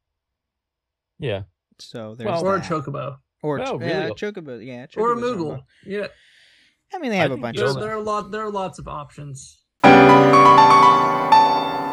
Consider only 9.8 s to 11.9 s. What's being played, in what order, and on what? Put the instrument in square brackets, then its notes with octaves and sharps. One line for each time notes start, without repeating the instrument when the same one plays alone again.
[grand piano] C#3 G3 B3 D4 G5
B5
C#6
B5
A5
C#6
B5
A5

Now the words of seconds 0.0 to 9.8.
Yeah. So there's Well, or a chocobo. or Oh, yeah, really? chocobo, yeah, Or a Moogle. Yeah. I mean, they have a bunch There, of there are a lot there are lots of options.